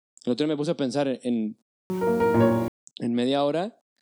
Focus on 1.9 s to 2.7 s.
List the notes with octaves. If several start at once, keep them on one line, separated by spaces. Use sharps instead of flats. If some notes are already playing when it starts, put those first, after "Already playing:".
Already playing: F#3
A#4
A#3
A#4
A#2
C#5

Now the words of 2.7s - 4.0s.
en media hora,